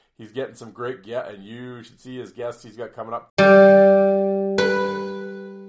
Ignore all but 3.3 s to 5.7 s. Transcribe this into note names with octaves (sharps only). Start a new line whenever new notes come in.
G3
B4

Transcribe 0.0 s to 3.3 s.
He's getting some great get, and you should see his guests he's got coming up,